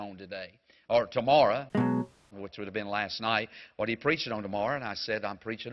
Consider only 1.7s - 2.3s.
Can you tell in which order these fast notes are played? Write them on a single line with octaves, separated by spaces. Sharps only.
G#3 B2 F#3